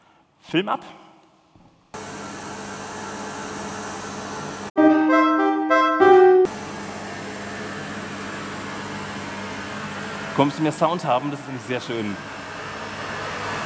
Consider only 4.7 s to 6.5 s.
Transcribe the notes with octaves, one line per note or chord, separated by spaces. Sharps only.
D#4 G4
C5 E5
G4
C5 E5
F#4 G4